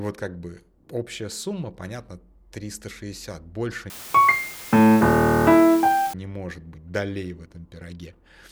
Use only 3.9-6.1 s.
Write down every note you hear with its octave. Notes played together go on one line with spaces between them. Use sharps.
C#6
C7
A2
D#1
E4
G5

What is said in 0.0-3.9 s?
вот как бы общая сумма, понятно, 360, больше